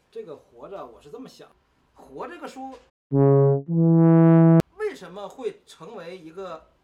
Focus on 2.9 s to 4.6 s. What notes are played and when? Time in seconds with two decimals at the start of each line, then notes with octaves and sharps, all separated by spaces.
3.13 C#3
3.70 E3